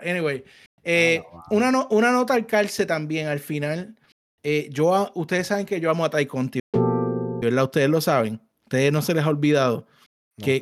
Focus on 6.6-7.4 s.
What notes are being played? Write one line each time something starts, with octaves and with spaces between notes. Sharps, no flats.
B2 F3 A#3 G4 A4